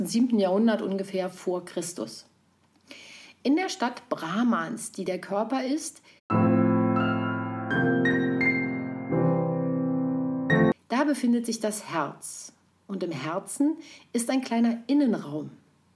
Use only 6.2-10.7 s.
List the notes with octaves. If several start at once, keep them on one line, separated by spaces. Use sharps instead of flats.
A2 F3 C4 E6
E6
F6
C3 F3 A#3 G6
A#6
C7
C3 E3 G3 C4
D3 F3 A3 C4 A#6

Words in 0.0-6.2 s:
7. Jahrhundert ungefähr vor Christus. In der Stadt Brahmans, die der Körper ist,